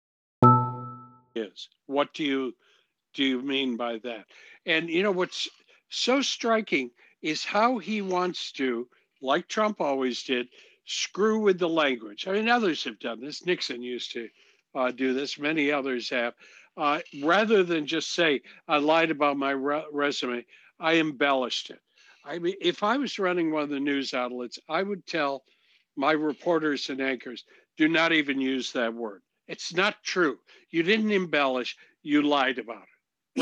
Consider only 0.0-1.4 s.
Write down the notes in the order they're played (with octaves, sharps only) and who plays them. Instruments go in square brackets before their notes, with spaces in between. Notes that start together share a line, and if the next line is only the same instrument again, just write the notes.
[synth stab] B2 [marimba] A5 E6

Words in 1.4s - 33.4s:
is? What do you do you mean by that?" And you know what's so striking is how he wants to, like Trump always did, screw with the language. I mean, others have done this. Nixon used to uh, do this. Many others have. Uh, rather than just say, I lied about my re- resume, I embellished it. I mean, if I was running one of the news outlets, I would tell my reporters and anchors, do not even use that word. It's not true. You didn't embellish, you lied about it.